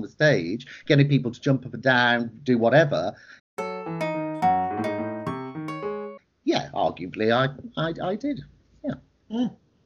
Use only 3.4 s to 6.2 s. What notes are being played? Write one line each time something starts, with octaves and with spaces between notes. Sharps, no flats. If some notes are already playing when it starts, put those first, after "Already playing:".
F#3 A4
E3
D#4
D#3
F#2 F#4
G#2
A2
G#2 D#4
A2
C3 C#6
D#3
C#5
G#3